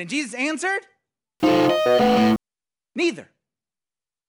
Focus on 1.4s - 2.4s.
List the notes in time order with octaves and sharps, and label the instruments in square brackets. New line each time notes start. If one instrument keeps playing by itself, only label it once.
[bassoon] F3 [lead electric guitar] D#4 A4
[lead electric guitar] D#5
[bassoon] B2
[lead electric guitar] A3 B4 [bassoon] B3
[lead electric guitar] A2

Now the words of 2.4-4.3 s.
Neither.